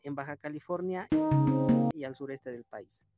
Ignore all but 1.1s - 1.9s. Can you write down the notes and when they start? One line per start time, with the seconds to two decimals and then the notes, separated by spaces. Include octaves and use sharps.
1.12 D#4
1.31 C#3
1.47 C4
1.69 A#3